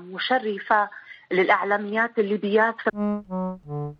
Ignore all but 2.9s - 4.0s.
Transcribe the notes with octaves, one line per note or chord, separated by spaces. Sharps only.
G#3
F#3
D3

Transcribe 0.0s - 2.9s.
مشرفة للإعلاميات الليبيات في